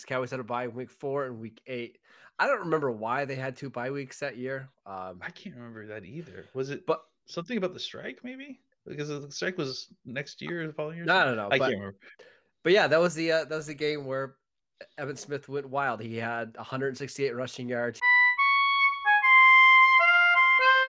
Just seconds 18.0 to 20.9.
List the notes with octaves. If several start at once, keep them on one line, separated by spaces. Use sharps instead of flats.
B5
C#6
G#5
C6
F5
C6
C5